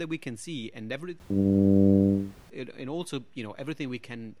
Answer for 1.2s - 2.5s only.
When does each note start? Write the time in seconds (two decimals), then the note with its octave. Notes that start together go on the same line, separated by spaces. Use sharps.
1.31 G2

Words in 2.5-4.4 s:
and also you know everything we can